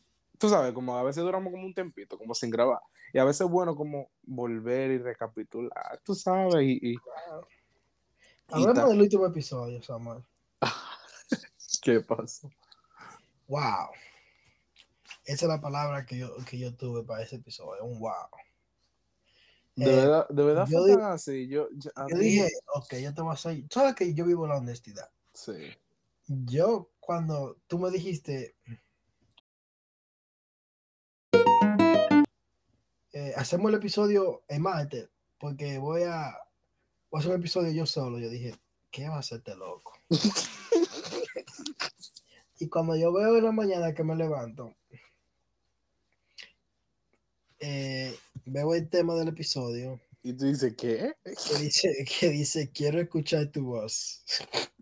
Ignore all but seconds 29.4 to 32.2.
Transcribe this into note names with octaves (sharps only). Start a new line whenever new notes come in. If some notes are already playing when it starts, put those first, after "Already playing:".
A#4
A#5
G#3
E4
D#5
D4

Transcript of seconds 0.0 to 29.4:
tú sabes, como a veces duramos como un tempito, como sin grabar. Y a veces es bueno como volver y recapitular, tú sabes. Y, y, Hablemos del último episodio, Samuel. ¿Qué pasó? Wow. Esa es la palabra que yo, que yo tuve para ese episodio, un wow. De eh, verdad, de verdad yo fue así. Yo, yo, dije, ok, yo te voy a hacer. ¿Sabes que yo vivo la honestidad? Sí. Yo, cuando tú me dijiste,